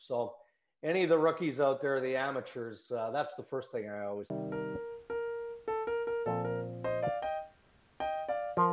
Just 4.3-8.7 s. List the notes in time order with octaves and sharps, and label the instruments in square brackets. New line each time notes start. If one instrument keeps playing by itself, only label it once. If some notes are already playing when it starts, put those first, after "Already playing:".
Already playing: [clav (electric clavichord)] C3 D#3 G3
[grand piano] A#4
A#4
A4
A#4
A#4
[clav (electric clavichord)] A#2 F3 C4 [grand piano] A4
[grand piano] A#4
C5 D#5
D5 F5
D#5 G5
D#5 G5
D5 F5
[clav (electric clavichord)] F3 [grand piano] A#4